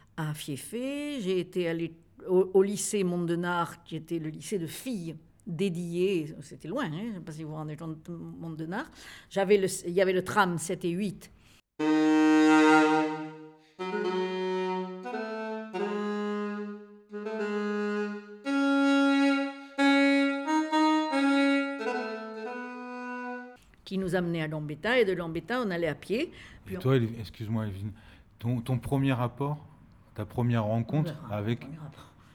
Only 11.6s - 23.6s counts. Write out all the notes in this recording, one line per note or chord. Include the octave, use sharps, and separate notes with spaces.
D#3
F#3
G#3
F#3
B3
A3
F#3
G#3
G#3
A3
G#3
C#4
C#4
D#4
D#4
C#4
A3
B3
A3
A3
B3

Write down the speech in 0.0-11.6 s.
à Fieffé, j'ai été à au, au, lycée Mondenard, qui était le lycée de filles dédié, c'était loin, hein, je ne sais pas si vous vous rendez compte, Mondenard. J'avais le, il y avait le tram 7 et 8